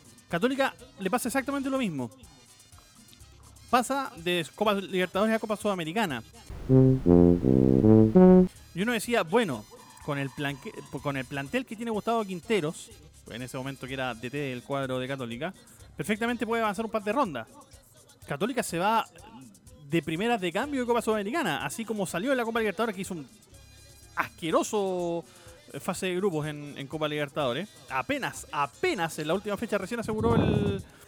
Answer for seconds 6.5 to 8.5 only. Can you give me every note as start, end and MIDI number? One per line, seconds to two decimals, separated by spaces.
6.69 6.92 48
7.06 7.32 41
7.42 7.82 36
7.83 8.05 45
8.15 8.40 54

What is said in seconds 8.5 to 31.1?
Y uno decía, bueno, con el, plan que- con el plantel que tiene Gustavo Quinteros, en ese momento que era DT del cuadro de Católica, perfectamente puede avanzar un par de rondas. Católica se va de primeras de cambio de Copa Sudamericana, así como salió de la Copa Libertadores, que hizo un asqueroso eh, fase de grupos en, en Copa Libertadores. Apenas, apenas en la última fecha recién aseguró el,